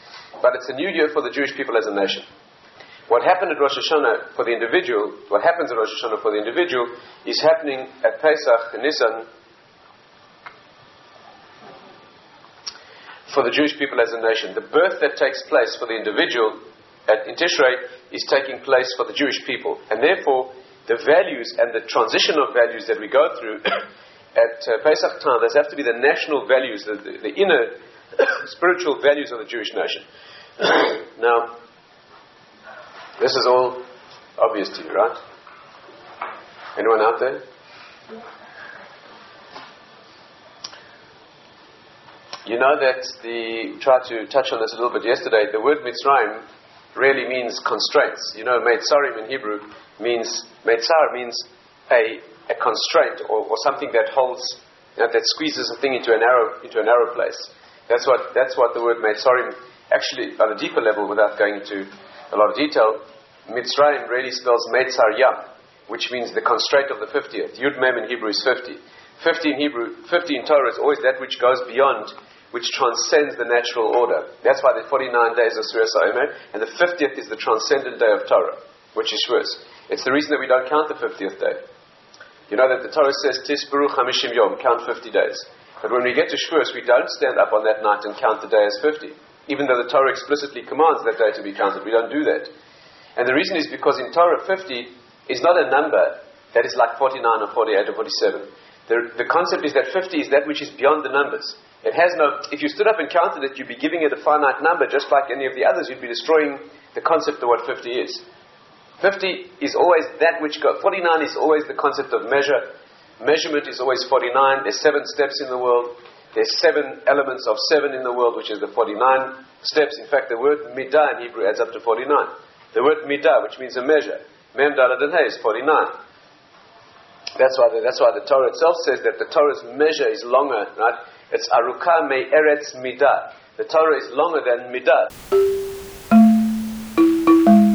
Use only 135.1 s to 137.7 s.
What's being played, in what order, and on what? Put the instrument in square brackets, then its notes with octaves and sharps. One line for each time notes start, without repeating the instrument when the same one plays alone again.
[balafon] G4
A3
E4
E4
G#3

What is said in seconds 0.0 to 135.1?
but it's a new year for the Jewish people as a nation. What happened at Rosh Hashanah for the individual, what happens at Rosh Hashanah for the individual, is happening at Pesach, Nisan, for the Jewish people as a nation. The birth that takes place for the individual at, in Tishrei is taking place for the Jewish people. And therefore, the values and the transition of values that we go through at uh, Pesach time, those have to be the national values, the, the, the inner spiritual values of the Jewish nation. now, this is all obvious to you, right? Anyone out there? You know that the, tried to touch on this a little bit yesterday, the word Mitzrayim really means constraints. You know, Meitzarim in Hebrew means, Meitzar means a, a constraint or, or something that holds, you know, that squeezes a thing into a narrow, into a narrow place. That's what, that's what the word Meitzarim, actually on a deeper level without going into a lot of detail, Mitzrayim really spells Meitzar Yam, which means the constraint of the 50th. Yud Mem in Hebrew is 50. 50 in Hebrew, 50 in Torah is always that which goes beyond which transcends the natural order. That's why the 49 days of Sfiras Omer, and the 50th is the transcendent day of Torah, which is Shavuos. It's the reason that we don't count the 50th day. You know that the Torah says, Tisperu Hamishim Yom, count 50 days. But when we get to Shavuos, we don't stand up on that night and count the day as 50. Even though the Torah explicitly commands that day to be counted, we don't do that. And the reason is because in Torah 50 is not a number that is like 49 or 48 or 47. The, the concept is that 50 is that which is beyond the numbers. It has no, if you stood up and counted it, you'd be giving it a finite number, just like any of the others, you'd be destroying the concept of what 50 is. 50 is always that which goes, 49 is always the concept of measure, measurement is always 49. There's seven steps in the world. There's seven elements of seven in the world, which is the 49 steps. In fact, the word midah in Hebrew adds up to 49. The word midah, which means a measure, mem dalad and is 49. That's why, the, that's why the Torah itself says that the Torah's measure is longer, right? It's aruka me eretz midah. The Torah is longer than midah.